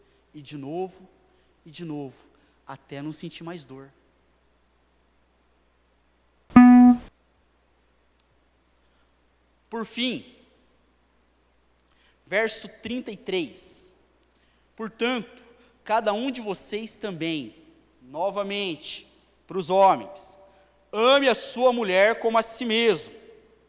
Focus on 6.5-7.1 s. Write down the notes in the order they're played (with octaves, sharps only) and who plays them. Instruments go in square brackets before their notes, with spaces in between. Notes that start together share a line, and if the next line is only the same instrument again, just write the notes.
[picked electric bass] B3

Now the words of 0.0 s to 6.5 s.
e de novo, e de novo, até não sentir mais dor.